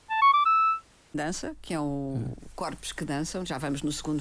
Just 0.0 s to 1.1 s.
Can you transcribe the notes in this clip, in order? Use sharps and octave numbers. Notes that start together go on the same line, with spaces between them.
A5
C#6
D6
E6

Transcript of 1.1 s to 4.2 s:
dança, que é o hum. Corpos que Dançam, já vamos no segundo